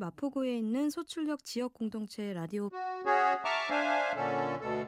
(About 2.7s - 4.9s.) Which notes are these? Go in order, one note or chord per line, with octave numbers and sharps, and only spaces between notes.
F#4
C#4 F#4 G#4 C#5
E5 A5 A#5 C#6 D6 F6
D4 C5 E5 F5 G#5
A#2 D3 C#4 A4
D2 B2 A4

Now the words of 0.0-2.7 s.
마포구에 있는 소출력 지역 공동체 라디오